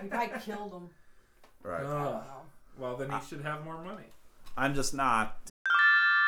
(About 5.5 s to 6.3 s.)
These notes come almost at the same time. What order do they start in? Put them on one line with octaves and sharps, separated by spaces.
G6 F6 D6 A6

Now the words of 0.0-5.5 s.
You probably killed him. Right. Ugh. well, then he should have more money. I'm just not.